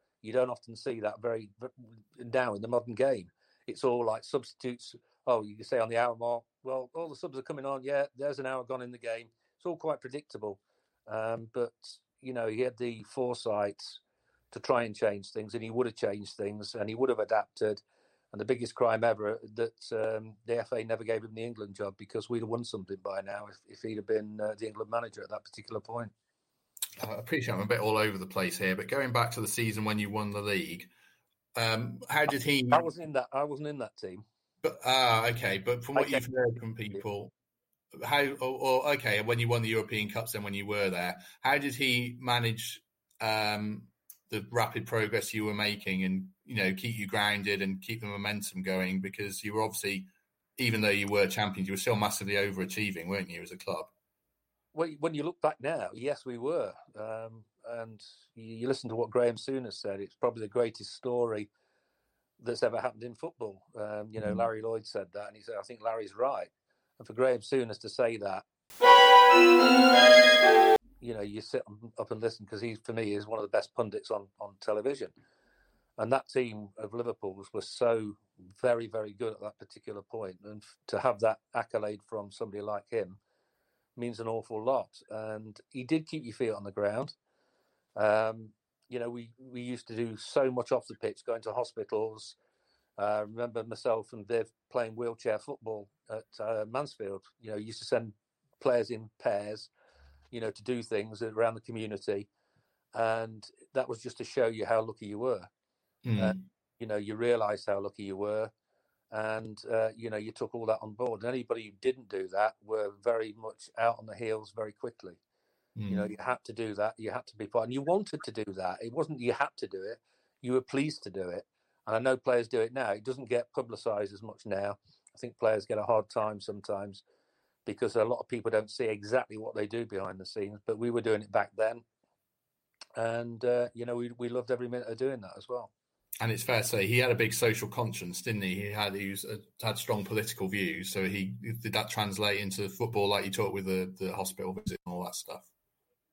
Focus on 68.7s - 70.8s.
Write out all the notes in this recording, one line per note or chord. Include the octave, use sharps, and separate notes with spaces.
B4 C#5 G5 B5
B3 F4 E6
B3 C4 F#5 F6
D#5 G#6 C7
F4 G4 A4